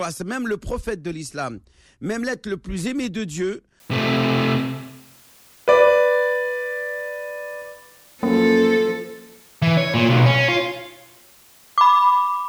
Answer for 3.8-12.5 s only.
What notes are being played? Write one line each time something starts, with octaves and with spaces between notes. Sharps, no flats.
C3 A3
B4 D5
F#2 F3 A#3 A4
E3
C#5
A#2
B1
C#4
F4
B5 D6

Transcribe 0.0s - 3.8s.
même le prophète de l'islam, même l'être le plus aimé de Dieu,